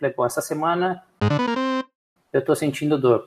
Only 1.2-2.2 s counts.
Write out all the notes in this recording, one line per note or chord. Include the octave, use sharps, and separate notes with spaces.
G#2
D3
B3
A#3
C4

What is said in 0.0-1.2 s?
Falei, pô, essa semana